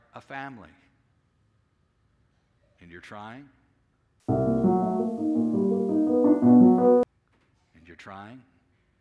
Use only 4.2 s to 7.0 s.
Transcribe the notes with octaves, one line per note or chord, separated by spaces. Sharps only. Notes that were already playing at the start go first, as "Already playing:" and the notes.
C2
A#2
F#3
A3
A#3
D#4
A#2
G3
A#3
D#4
B3
D4
B2
F#3
B3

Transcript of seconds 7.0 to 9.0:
and you're trying,